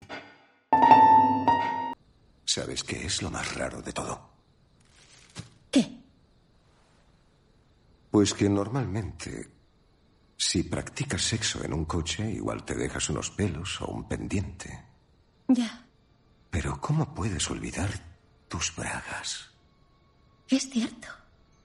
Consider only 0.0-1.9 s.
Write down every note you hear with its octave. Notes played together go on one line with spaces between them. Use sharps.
A5
A#5
A5
A#5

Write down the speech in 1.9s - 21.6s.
¿Sabes qué es lo más raro de todo? ¿Qué? Pues que normalmente, si practicas sexo en un coche, igual te dejas unos pelos o un pendiente. Ya, Pero ¿cómo puedes olvidar tus bragas? es cierto.